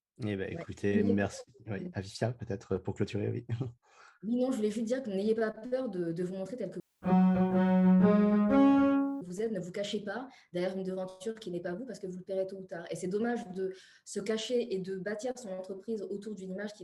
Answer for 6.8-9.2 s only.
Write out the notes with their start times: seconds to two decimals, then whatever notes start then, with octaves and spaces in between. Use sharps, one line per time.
7.04 F#3
7.53 F#3
8.01 G#3
8.50 C#4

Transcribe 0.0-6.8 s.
Eh ben, écoutez, merci. Oui, Avifia, peut-être pour clôturer, oui. Oui, non, je voulais juste dire que n'ayez pas peur de, vous montrer tel que